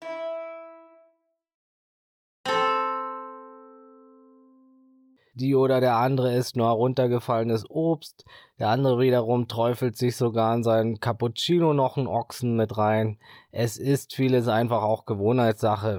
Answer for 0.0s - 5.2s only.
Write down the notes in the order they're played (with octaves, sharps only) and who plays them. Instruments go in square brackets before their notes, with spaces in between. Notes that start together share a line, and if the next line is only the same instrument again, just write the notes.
[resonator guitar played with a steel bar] E4
[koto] C4 A4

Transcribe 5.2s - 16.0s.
Die oder der andere isst nur heruntergefallenes Obst. Der andere wiederum träufelt sich sogar in seinen Cappuccino noch einen Ochsen mit rein. Es ist vieles einfach auch Gewohnheitssache.